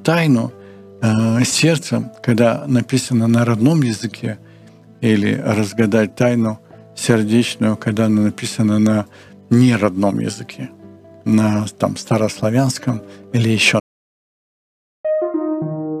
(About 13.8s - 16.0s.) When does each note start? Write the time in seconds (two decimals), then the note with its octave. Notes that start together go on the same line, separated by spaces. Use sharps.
15.05 D#5
15.22 F4
15.34 D#4
15.62 D#3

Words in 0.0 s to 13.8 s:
тайну э, сердцем, когда написано на родном языке, или разгадать тайну сердечную, когда она написана на неродном языке. на там, старославянском или еще